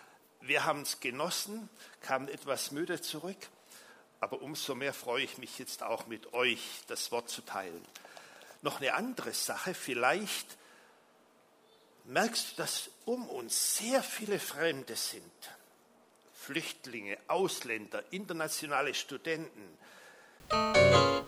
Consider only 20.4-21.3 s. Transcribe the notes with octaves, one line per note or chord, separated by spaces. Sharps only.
A3 D#5
F#2 C3 C#5 D5 F#5
A#3 C#4 F4 G#4 B4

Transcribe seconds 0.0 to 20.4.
Wir haben es genossen, kamen etwas müde zurück, aber umso mehr freue ich mich jetzt auch mit euch, das Wort zu teilen. Noch eine andere Sache, vielleicht merkst du, dass um uns sehr viele Fremde sind. Flüchtlinge, Ausländer, internationale Studenten.